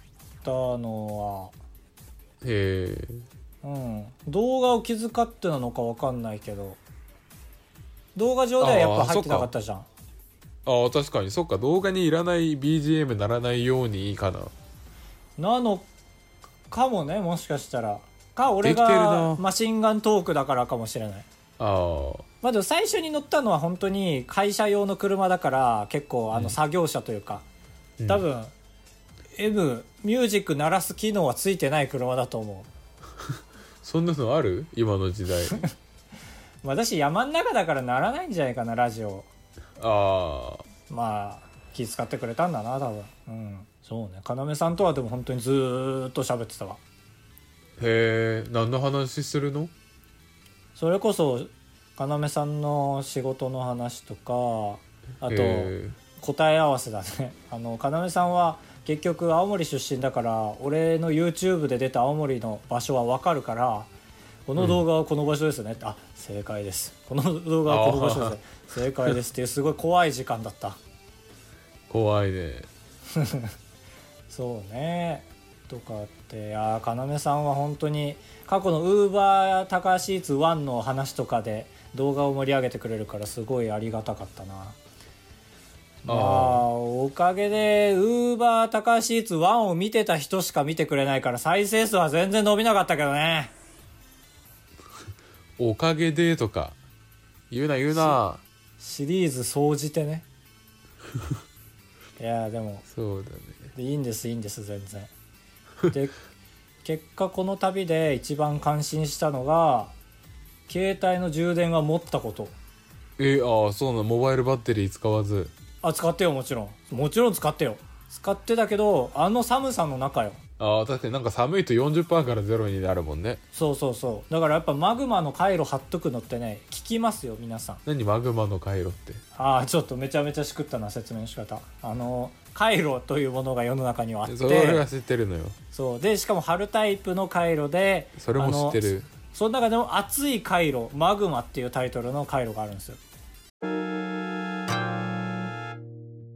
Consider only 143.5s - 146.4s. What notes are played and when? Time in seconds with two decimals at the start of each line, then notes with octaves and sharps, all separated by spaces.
143.62 F#3 D#4 A4 A#4 F5 G#5
144.68 A#2 C5 G5